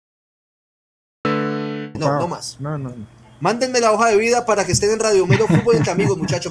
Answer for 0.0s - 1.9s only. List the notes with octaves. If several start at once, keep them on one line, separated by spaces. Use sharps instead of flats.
D3 A3 B4 E6